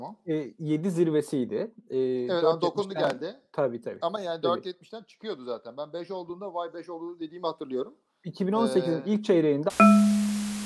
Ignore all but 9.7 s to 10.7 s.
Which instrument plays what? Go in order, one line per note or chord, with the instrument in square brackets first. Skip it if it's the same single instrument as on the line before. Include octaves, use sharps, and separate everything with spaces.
[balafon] G#3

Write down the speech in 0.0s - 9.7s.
mu? E, 7 zirvesiydi. E, evet ama dokundu geldi. Tabii tabii. Ama yani 4.70'ten çıkıyordu zaten. Ben 5 olduğunda vay 5 olduğunu dediğimi hatırlıyorum. 2018'in ee, ilk çeyreğinde